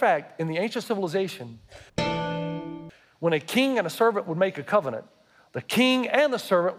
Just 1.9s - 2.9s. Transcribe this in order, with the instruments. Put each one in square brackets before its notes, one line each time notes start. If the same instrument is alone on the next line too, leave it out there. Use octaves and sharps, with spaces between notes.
[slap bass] E3 [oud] D4